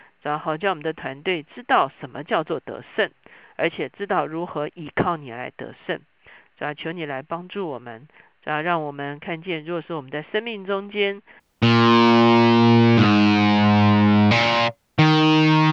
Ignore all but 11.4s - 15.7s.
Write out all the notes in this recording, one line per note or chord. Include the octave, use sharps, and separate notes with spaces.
A#2
G#2
A#2
D#3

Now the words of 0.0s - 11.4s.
主要好叫我们的团队知道什么叫做得胜，而且知道如何依靠你来得胜。主要求你来帮助我们，主要让我们看见，如果说我们在生命中间，